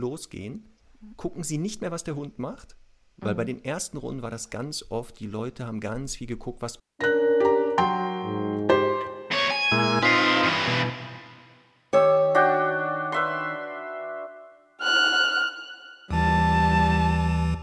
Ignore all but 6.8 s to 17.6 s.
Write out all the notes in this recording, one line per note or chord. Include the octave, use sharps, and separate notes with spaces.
C#4 D4 A#4 F#6 A#6
G4 A#5
F#3 G5 C6
G#2
G4 C5
E2 C#5
G#5
A#2 G#3 E4
C4 D#4 F4 B4 F5
G2 E3
B2
D#3 G4 C#5 E6
D4 F#4 G5
B4 E5 C6
F6 F#6
D#2 E3 G3 A5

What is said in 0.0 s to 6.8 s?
losgehen, gucken Sie nicht mehr, was der Hund macht, weil mhm. bei den ersten Runden war das ganz oft, die Leute haben ganz viel geguckt, was